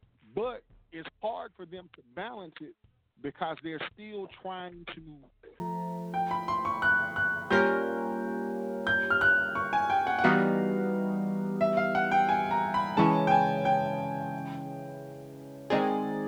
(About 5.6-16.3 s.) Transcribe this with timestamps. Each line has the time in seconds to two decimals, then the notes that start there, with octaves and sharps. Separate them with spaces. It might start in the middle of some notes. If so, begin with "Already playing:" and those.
Already playing: F3 A3 A#5
6.14 G5
6.31 B5
6.48 C6
6.65 C#6
6.82 F#6
7.16 F#6
7.50 G3 A#3 C#4 F4 A#4 G6
8.87 G6
9.10 F6
9.21 F#6
9.55 C#6
9.73 G#5
9.90 G5
10.07 F#5
10.19 F#5
10.24 E3 G3 B3 D#4 F#4 F5
11.61 E5
11.77 F5
11.95 F#5
12.11 G5
12.29 G#5
12.51 A#5
12.74 B5
12.97 C#3 E3 G#3 C#4 E4 A5
13.27 G5
13.31 G#5
13.65 G5
15.70 D#3 G#3 C4 D#4 G#4 D5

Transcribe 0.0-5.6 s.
but it's hard for them to balance it because they're still trying to